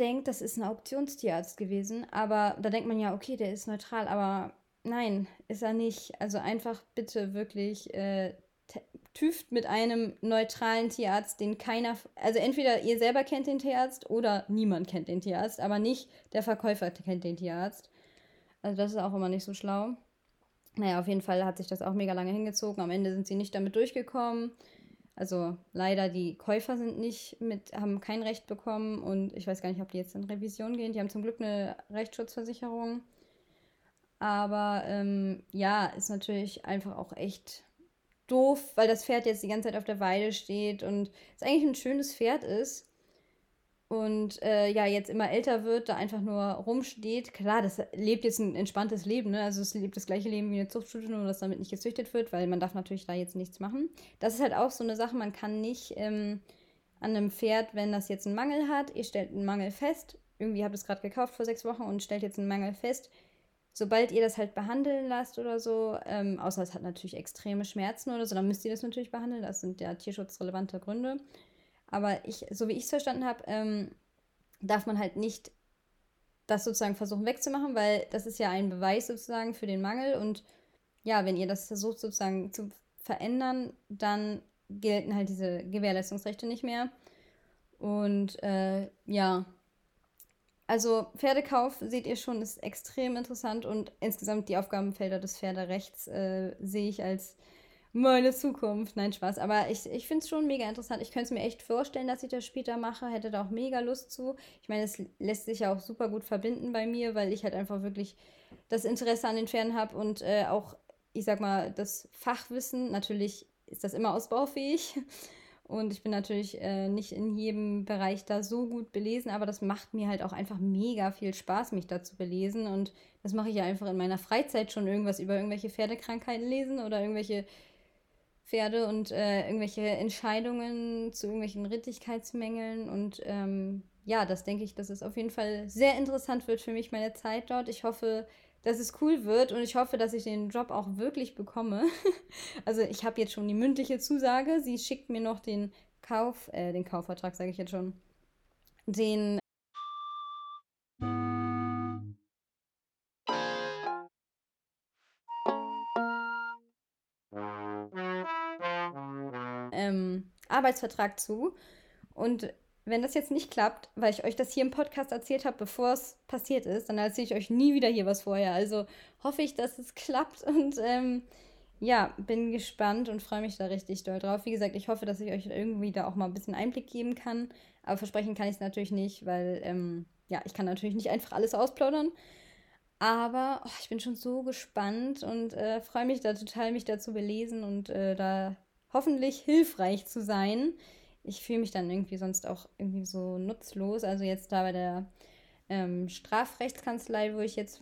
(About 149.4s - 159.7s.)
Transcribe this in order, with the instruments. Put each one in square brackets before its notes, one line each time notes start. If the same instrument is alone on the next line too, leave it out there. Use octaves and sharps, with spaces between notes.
[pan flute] D6
[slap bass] G#2 [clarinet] B3 [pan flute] E4
[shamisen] F3 A#3 D4 [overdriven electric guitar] G#4 B5 [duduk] C5
[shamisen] F3 G#5 [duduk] F4
[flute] A#5
[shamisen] A3 C#4
[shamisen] A#3 [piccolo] F6
[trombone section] G#2
F#3
E4
F3
C#3
B2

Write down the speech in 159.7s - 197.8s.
ähm, Arbeitsvertrag zu. Und wenn das jetzt nicht klappt, weil ich euch das hier im Podcast erzählt habe, bevor es passiert ist, dann erzähle ich euch nie wieder hier was vorher. Also hoffe ich, dass es klappt und ähm, ja, bin gespannt und freue mich da richtig doll drauf. Wie gesagt, ich hoffe, dass ich euch irgendwie da auch mal ein bisschen Einblick geben kann. Aber versprechen kann ich es natürlich nicht, weil ähm, ja, ich kann natürlich nicht einfach alles ausplaudern. Aber oh, ich bin schon so gespannt und äh, freue mich da total, mich da zu belesen und äh, da hoffentlich hilfreich zu sein. Ich fühle mich dann irgendwie sonst auch irgendwie so nutzlos. Also jetzt da bei der ähm, Strafrechtskanzlei, wo ich jetzt